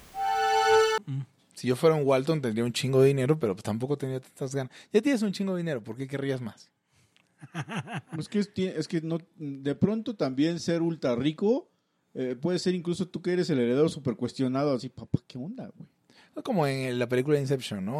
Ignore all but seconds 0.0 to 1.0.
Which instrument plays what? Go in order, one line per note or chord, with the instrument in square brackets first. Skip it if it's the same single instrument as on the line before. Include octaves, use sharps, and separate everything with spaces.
[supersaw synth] A4 F#6 [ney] G5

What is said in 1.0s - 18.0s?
Si yo fuera un Walton tendría un chingo de dinero, pero pues tampoco tenía tantas ganas. Ya tienes un chingo de dinero, ¿por qué querrías más? Es que, es, que no, de pronto también ser ultra rico eh, puede ser incluso tú que eres el heredero súper cuestionado, así, papá, ¿qué onda, güey? Como en la película Inception, ¿no?